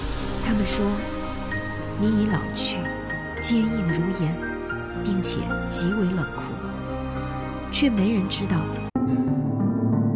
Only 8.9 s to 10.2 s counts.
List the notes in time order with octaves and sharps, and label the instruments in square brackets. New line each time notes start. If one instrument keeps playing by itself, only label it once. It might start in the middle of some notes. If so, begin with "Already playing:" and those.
[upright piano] B2 [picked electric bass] C4
[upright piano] C3
B2
[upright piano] B2 [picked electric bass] D3
[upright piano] A2
[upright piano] A#2 [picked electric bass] G3
[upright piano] A2
[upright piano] A2 [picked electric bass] D3